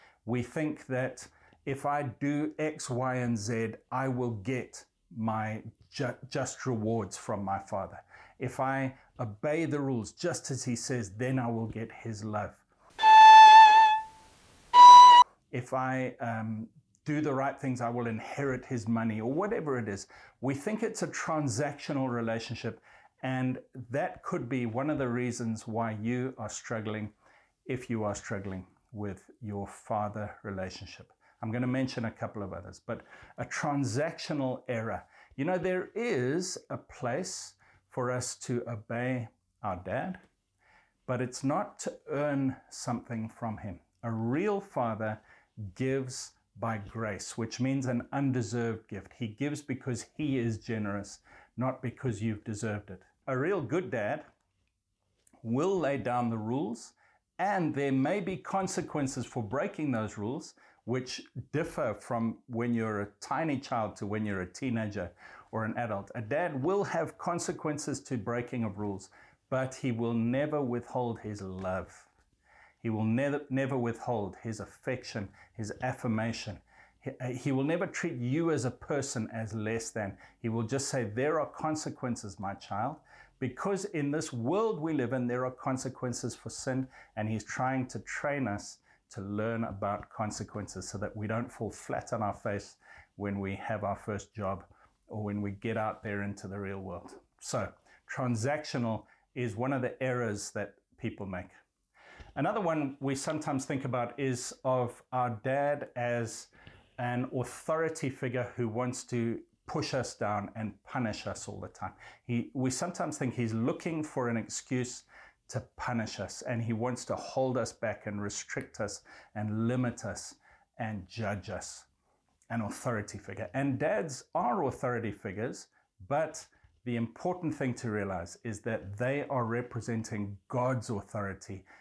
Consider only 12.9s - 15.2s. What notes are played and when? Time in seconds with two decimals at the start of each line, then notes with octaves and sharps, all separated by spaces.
13.03 A5
14.76 B5